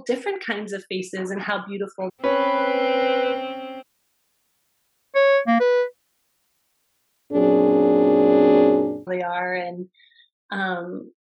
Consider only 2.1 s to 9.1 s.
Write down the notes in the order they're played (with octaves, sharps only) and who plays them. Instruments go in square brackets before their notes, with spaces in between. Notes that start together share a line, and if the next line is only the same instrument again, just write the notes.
[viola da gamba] C4 [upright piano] C#4 [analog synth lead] B4
[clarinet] C#5
A#3
B4
[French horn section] F#2 A#2 F#3 C4 D4 G#4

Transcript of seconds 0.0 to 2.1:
different kinds of faces and how beautiful